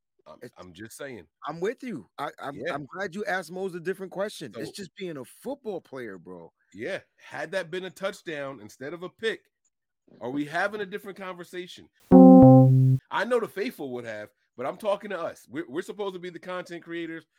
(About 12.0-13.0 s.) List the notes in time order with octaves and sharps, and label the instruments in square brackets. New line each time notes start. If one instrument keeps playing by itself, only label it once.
[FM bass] F#3 [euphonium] C4
[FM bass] C3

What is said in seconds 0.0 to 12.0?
I'm, I'm just saying. I'm with you. I, I'm, Yeah. I'm glad you asked Mose a different question. So- it's just being a football player, bro. Yeah, had that been a touchdown instead of a pick, are we having a different conversation?